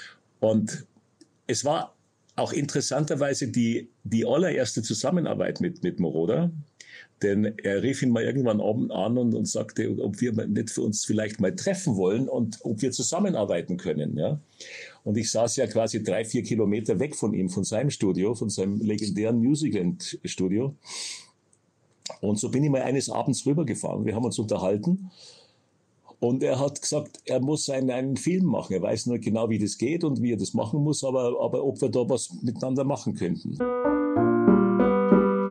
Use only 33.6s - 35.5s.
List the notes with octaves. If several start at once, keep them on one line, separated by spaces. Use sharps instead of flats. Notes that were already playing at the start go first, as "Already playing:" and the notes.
Already playing: B3
D4
A#2
G3
B3
G3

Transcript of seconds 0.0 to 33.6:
Und es war auch interessanterweise die, die allererste Zusammenarbeit mit, mit Moroder. Denn er rief ihn mal irgendwann oben an und, und sagte, ob wir nicht für uns vielleicht mal treffen wollen und ob wir zusammenarbeiten können. Ja? Und ich saß ja quasi drei, vier Kilometer weg von ihm, von seinem Studio, von seinem legendären Musicland-Studio. Und so bin ich mal eines Abends rübergefahren. Wir haben uns unterhalten. Und er hat gesagt, er muss einen, einen Film machen. Er weiß nur genau, wie das geht und wie er das machen muss, aber, aber ob wir da was miteinander machen könnten.